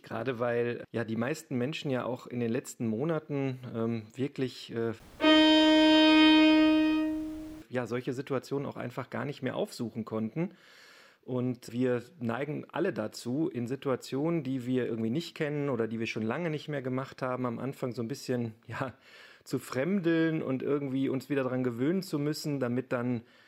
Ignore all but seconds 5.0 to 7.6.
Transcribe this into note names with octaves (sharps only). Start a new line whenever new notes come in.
D#4 D#5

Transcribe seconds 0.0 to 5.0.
Gerade weil ja die meisten Menschen ja auch in den letzten Monaten ähm, wirklich äh,